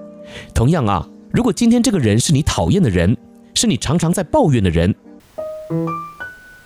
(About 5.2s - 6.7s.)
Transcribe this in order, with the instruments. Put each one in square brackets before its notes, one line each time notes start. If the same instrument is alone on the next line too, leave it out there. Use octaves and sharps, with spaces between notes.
[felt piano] D#5
E3
D6
F#6